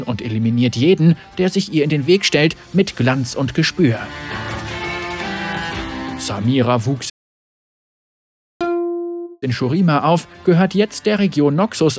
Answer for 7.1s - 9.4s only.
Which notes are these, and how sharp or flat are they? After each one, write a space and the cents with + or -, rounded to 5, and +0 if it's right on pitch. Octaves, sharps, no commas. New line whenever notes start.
F4 -20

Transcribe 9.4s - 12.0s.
in Shurima auf, gehört jetzt der Region Noxus